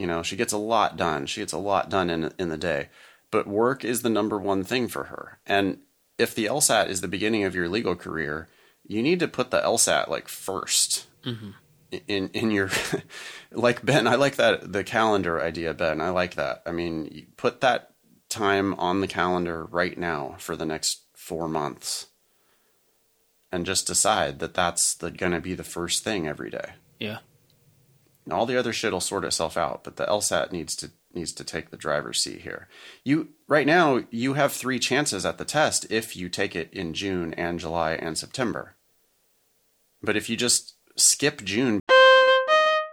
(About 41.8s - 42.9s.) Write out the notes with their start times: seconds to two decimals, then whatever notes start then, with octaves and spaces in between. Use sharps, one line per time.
41.89 C5
42.49 D#5